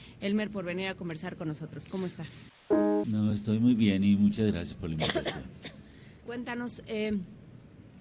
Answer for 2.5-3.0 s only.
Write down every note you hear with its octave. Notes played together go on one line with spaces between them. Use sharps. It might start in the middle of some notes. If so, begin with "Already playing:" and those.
G#3 D#4 G#4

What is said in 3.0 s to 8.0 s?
No, estoy muy bien y muchas gracias por la invitación. Cuéntanos, eh,